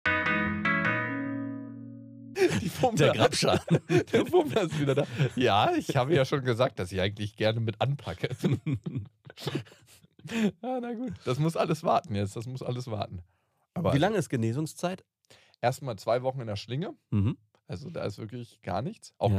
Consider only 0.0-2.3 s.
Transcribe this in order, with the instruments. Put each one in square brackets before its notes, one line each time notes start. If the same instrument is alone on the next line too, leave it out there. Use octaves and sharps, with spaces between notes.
[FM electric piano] F#2 [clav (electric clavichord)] B3 D#4
[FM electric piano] E3 G#3 [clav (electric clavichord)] B3 D#4
[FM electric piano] F#2
[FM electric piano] E3 G#3 [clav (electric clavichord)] C#4 E4
[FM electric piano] A#2 [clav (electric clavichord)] B3 D#4
[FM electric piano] A#3 C#4
A#2